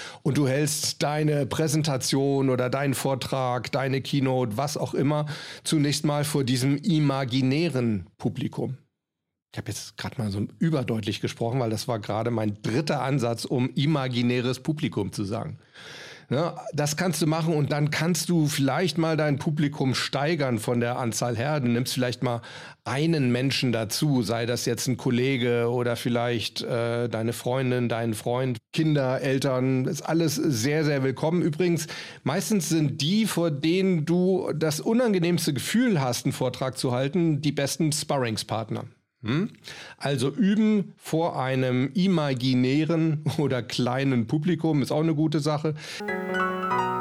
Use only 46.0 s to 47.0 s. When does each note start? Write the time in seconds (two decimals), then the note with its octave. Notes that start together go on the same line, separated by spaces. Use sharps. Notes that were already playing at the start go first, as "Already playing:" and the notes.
Already playing: G#3
46.08 F#3 G#6 B6
46.29 F#3
46.34 F#6
46.40 C#6 E6
46.50 F#3
46.63 E6
46.70 B2 B5 D#6
46.78 A#5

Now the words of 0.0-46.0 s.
und du hältst deine Präsentation oder deinen Vortrag, deine Keynote, was auch immer, zunächst mal vor diesem imaginären Publikum ich habe jetzt gerade mal so überdeutlich gesprochen, weil das war gerade mein dritter Ansatz, um imaginäres Publikum zu sagen. Ja, das kannst du machen und dann kannst du vielleicht mal dein Publikum steigern von der Anzahl her. Du nimmst vielleicht mal einen Menschen dazu, sei das jetzt ein Kollege oder vielleicht äh, deine Freundin, dein Freund, Kinder, Eltern, ist alles sehr, sehr willkommen. Übrigens, meistens sind die, vor denen du das unangenehmste Gefühl hast, einen Vortrag zu halten, die besten Sparringspartner. Hm? Also üben vor einem imaginären oder kleinen Publikum ist auch eine gute Sache.